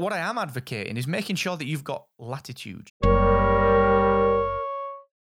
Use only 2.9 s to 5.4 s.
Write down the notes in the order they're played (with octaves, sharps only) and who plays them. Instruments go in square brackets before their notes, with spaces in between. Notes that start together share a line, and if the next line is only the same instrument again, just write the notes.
[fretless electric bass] F#1 [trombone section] G3 [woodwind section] A#4 [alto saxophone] C#5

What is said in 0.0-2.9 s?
what I am advocating is making sure that you've got latitude,